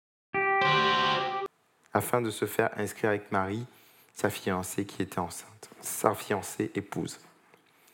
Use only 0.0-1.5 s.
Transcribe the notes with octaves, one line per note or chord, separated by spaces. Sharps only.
G4
F#4 C5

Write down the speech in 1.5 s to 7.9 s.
afin de se faire inscrire avec Marie, sa fiancée qui était enceinte, sa fiancée épouse.